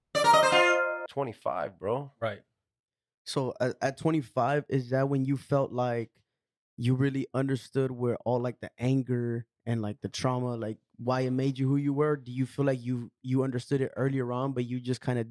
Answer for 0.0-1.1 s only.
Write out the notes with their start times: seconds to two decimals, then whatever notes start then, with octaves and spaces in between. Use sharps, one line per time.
0.15 D5
0.24 A#4
0.33 D#5
0.43 C5
0.52 F4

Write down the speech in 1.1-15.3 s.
25 bro Right. So at, at 25, is that when you felt like you really understood where all like the anger and like the trauma, like why it made you who you were? Do you feel like you you understood it earlier on, but you just kind of